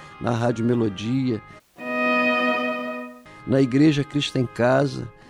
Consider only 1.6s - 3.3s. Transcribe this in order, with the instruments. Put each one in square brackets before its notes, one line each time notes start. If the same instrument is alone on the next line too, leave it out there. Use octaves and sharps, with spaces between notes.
[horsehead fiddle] B3 D#5